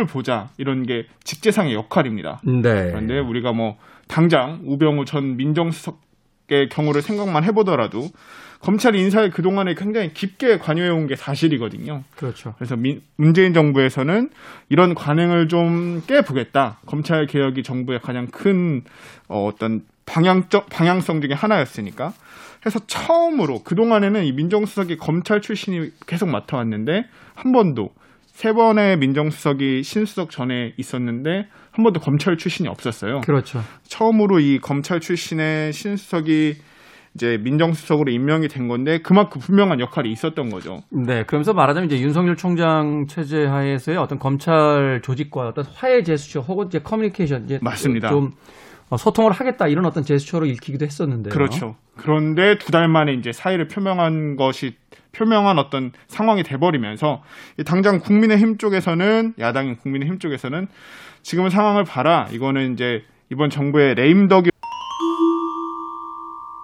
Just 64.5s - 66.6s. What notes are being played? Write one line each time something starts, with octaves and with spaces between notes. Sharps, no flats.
A#5
B5
C6
C#6
E4 D6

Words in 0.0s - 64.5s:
보좌 이런 게 직제상의 역할입니다. 네. 그런데 우리가 뭐 당장 우병우 전 민정수석 경우를 생각만 해보더라도 검찰 인사에 그동안에 굉장히 깊게 관여해 온게 사실이거든요. 그렇죠. 그래서 민- 문재인 정부에서는 이런 관행을 좀 깨보겠다. 검찰 개혁이 정부의 가장 큰 어, 어떤 방향적 방향성 중에 하나였으니까. 해서 처음으로 그 동안에는 이 민정수석이 검찰 출신이 계속 맡아왔는데 한 번도 세 번의 민정수석이 신수석 전에 있었는데 한 번도 검찰 출신이 없었어요. 그렇죠. 처음으로 이 검찰 출신의 신수석이 이제 민정수석으로 임명이 된 건데 그만큼 분명한 역할이 있었던 거죠. 네, 그러면서 말하자면 이제 윤석열 총장 체제 하에서의 어떤 검찰 조직과 어떤 화해 제스처 혹은 이제 커뮤니케이션 이제 맞습니다. 좀 어, 소통을 하겠다 이런 어떤 제스처로 읽히기도 했었는데요. 그렇죠. 그런데 두달 만에 이제 사의를 표명한 것이 표명한 어떤 상황이 돼버리면서 이 당장 국민의힘 쪽에서는 야당인 국민의힘 쪽에서는 지금 상황을 봐라. 이거는 이제 이번 정부의 레임덕이